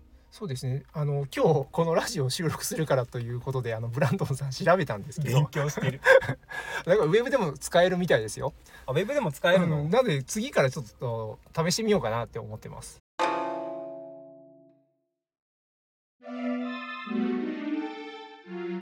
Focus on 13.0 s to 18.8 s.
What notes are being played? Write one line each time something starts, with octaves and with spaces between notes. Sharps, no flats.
C#3 E3 F3
B3 D5 E5 F5
C6 D#6 E6 A6
G3 A3 B3 F#4
D4 D#4
A4 G5 A5
F#3 F4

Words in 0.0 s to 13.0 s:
そうですね。あの今日このラジオを収録するからということであのブランドンさん調べたんですけど。勉強してる。なんかウェブでも使えるみたいですよ。あウェブでも使えるの、うん。なので次からちょっと試してみようかなって思ってます。